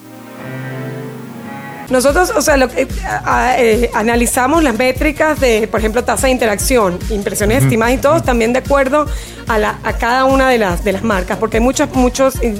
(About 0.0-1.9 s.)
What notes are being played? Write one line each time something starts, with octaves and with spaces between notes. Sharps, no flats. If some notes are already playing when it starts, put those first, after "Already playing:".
Already playing: A#2 G3 C4 D#4
C3 D#3 G3 B3 E4 A4
G#2 F3 A#3 C#4
C#3 E3 G#3 B3